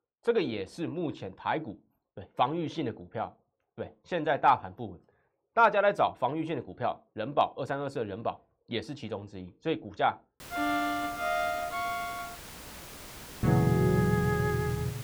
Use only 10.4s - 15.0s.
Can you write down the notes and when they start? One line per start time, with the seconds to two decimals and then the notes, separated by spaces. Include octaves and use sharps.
10.51 D4 F5
11.16 D#5 F5
11.70 F5 C#6
13.43 E1 A#2 C#3 E3 F#3 G#4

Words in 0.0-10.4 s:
这个也是目前台股对防御性的股票，对，现在大盘不稳，大家来找防御性的股票，人保二三二四的人保也是其中之一，所以股价